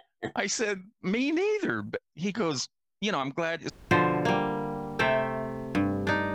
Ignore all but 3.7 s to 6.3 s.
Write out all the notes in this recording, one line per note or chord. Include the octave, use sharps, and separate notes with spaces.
B2 D3 F3 C5
G3 A#3
C3 A3 E5 G5
G2
D4 D#4